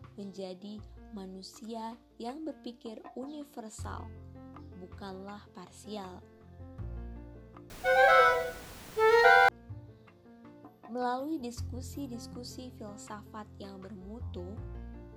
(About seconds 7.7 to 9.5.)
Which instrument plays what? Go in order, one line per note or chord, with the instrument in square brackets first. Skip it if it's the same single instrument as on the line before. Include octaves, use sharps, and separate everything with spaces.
[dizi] C5 [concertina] F#5
[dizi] C5 [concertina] G5
[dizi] C#5
[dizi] C5 [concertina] E5 F#5
[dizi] B4
A4
A#4
[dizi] B4 [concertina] F5 G5